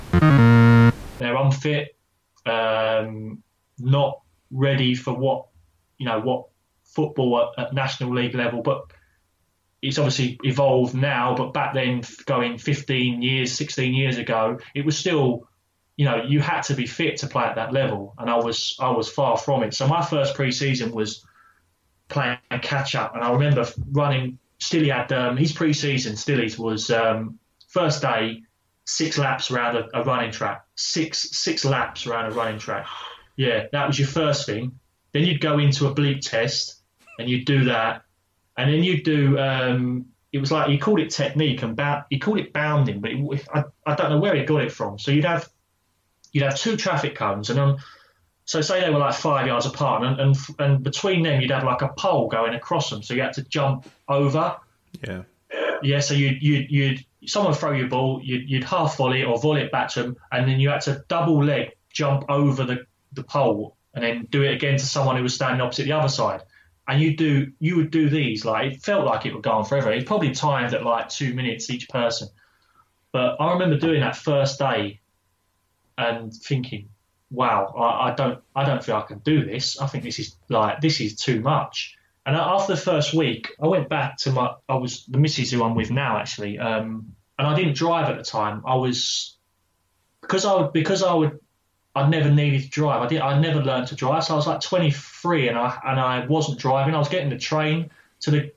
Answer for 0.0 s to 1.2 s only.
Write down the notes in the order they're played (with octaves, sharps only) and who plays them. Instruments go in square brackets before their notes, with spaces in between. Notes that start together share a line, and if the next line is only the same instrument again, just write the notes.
[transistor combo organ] F2
D#3
C#3
A#2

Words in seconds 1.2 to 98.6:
there unfit, um, not ready for what you know what football at, at national league level, but it's obviously evolved now. But back then, going 15 years, 16 years ago, it was still you know you had to be fit to play at that level, and I was I was far from it. So my first pre-season was playing catch up, and I remember running. Stilly had um, his pre-season. Stilly's was um, first day six laps around a, a running track, six six laps around a running track. Yeah, that was your first thing. Then you'd go into a bleep test and you'd do that. And then you'd do, um, it was like, he called it technique and ba- he called it bounding, but it, I, I don't know where he got it from. So you'd have, you'd have two traffic cones and on, so say they were like five yards apart and, and, and between them you'd have like a pole going across them. So you had to jump over. Yeah. Yeah, so you'd, you'd, you'd someone throw your ball, you'd, you'd half volley or volley it back to them, and then you had to double leg jump over the the pole and then do it again to someone who was standing opposite the other side. And you do you would do these like it felt like it would go on forever. It probably timed at like two minutes each person. But I remember doing that first day and thinking, wow, I, I don't I don't feel I can do this. I think this is like this is too much. And after the first week, I went back to my I was the missus who I'm with now actually, um, and I didn't drive at the time. I was because I would because I would I never needed to drive. I did. I never learned to drive. So I was like 23, and I and I wasn't driving. I was getting the train to the